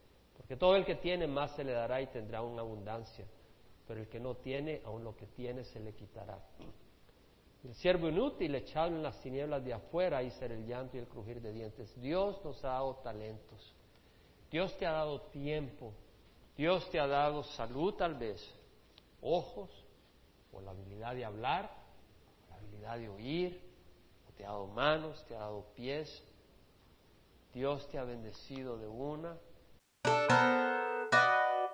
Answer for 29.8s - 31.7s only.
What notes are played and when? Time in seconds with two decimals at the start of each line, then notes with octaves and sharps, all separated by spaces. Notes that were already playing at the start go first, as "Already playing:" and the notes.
30.05 D4 A4
30.30 B3 A4 A#4 C5
31.12 F#4 B4 D5 D#5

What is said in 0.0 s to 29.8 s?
Porque todo el que tiene más se le dará y tendrá una abundancia, pero el que no tiene, aun lo que tiene se le quitará. El siervo inútil echado en las tinieblas de afuera, ahí será el llanto y el crujir de dientes. Dios nos ha dado talentos. Dios te ha dado tiempo, Dios te ha dado salud tal vez, ojos, o la habilidad de hablar, la habilidad de oír, o te ha dado manos, te ha dado pies. Dios te ha bendecido de una